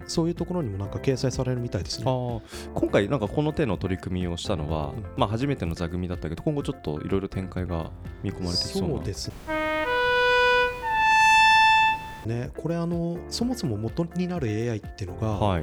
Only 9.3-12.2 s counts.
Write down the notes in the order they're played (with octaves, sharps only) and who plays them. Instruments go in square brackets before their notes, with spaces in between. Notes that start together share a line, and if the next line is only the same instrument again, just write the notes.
[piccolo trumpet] D#4
B4
A5